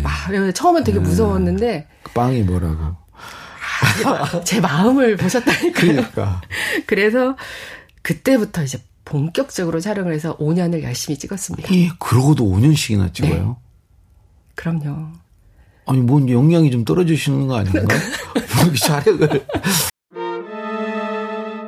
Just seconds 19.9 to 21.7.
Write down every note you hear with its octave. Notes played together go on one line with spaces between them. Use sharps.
F3 A#4
G#3 A3 A4 D#5 E5 A5